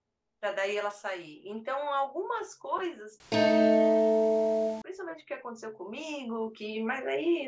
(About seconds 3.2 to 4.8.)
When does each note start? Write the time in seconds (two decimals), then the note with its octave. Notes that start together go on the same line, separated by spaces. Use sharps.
3.32 A3 D#4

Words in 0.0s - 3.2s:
para daí ela sair. Então, algumas coisas,